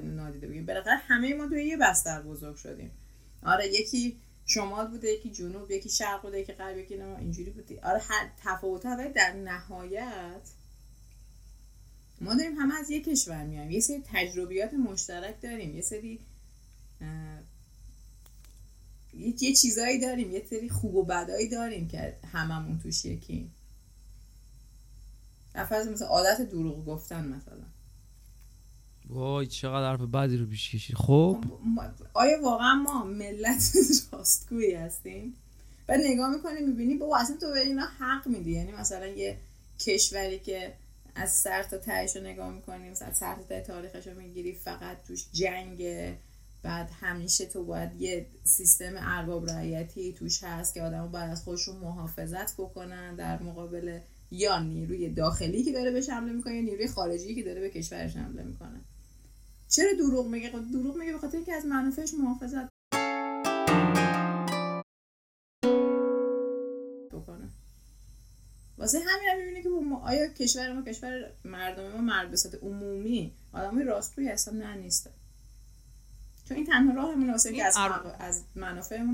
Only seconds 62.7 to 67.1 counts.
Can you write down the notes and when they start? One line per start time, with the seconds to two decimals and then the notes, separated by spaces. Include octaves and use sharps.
62.92 C#4 A4 C#5 F5
63.44 E4 G4
63.67 F#2 D#3 F3 D4 A#5
63.95 C#4 F4 C5 D#5 G5 G#5
64.14 F3
64.47 D5 B5
65.63 B3 C#4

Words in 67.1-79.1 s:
بکنه. واسه همین هم می‌بینه که ما آیا کشور ما کشور مردم ما مرد به عمومی آدمای راستوی اصلا نه نیسته چون این تنها راهمون واسه که از, از منافعمون